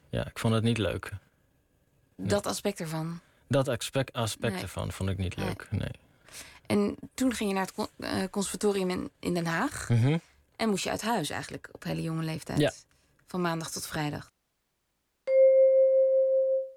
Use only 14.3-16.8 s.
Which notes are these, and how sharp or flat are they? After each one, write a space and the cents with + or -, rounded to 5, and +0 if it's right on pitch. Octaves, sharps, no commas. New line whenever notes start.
C5 +20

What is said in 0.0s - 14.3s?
Ja, ik vond het niet leuk. Dat aspect ervan? Dat aspect, aspect ervan vond ik niet leuk, nee. En toen ging je naar het eh, conservatorium in, Den Haag. Mhm. En moest je uit huis eigenlijk op hele jonge leeftijd. Ja. Van maandag tot vrijdag.